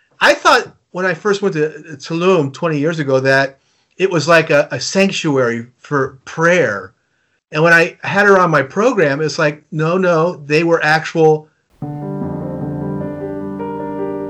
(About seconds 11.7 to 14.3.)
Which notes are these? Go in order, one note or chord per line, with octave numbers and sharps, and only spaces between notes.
D3
G3
F2
C4
D3
G3
D4
G4
G3
A#4
D4
G4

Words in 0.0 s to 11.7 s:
I thought when I first went to Tulum 20 years ago that it was like a, a sanctuary for prayer. And when I had her on my program, it's like, no, no, they were actual